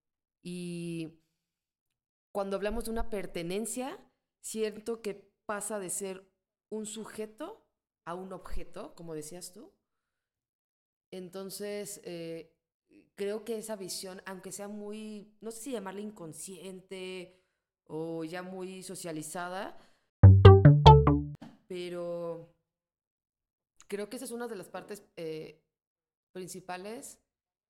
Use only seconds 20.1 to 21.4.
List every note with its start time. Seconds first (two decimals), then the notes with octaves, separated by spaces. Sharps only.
20.23 G2
20.45 G2 G4
20.65 D3
20.86 D2 A4
21.07 D3